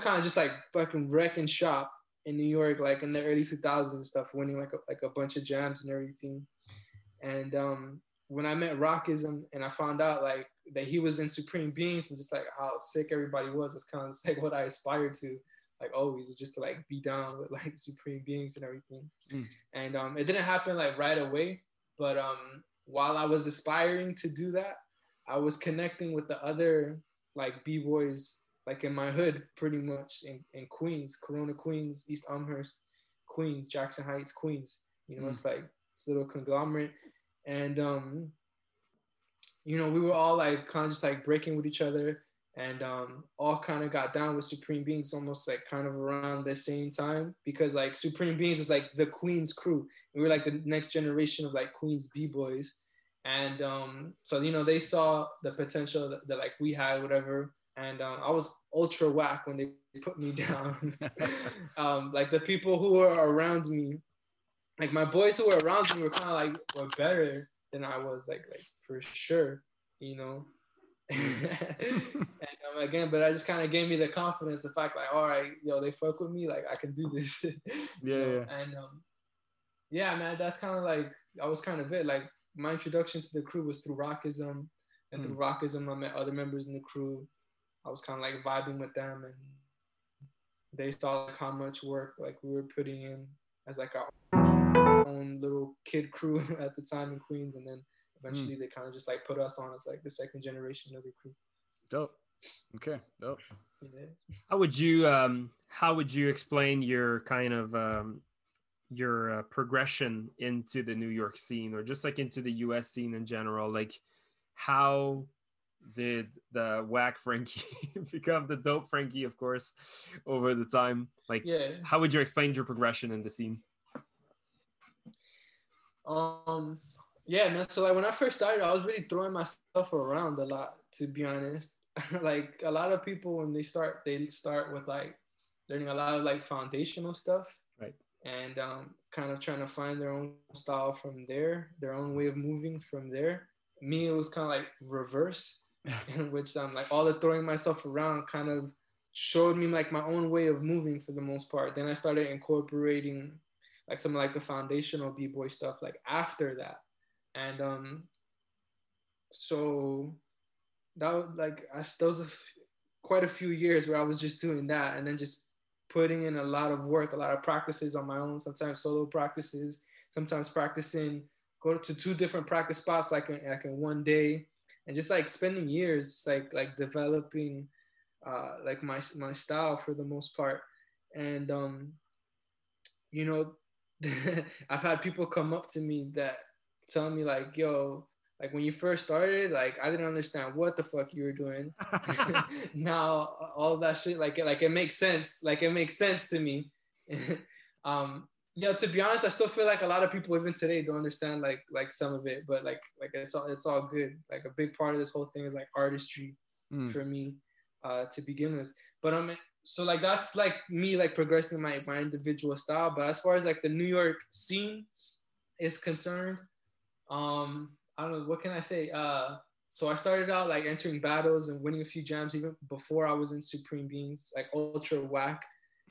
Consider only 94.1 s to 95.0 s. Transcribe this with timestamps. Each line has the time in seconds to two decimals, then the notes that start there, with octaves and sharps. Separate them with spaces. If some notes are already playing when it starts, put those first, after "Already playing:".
94.33 E2 B2 F#3
94.75 B4
94.86 A4